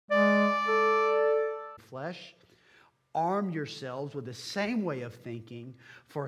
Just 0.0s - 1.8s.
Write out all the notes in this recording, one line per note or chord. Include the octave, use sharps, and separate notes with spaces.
G#3 D5
A4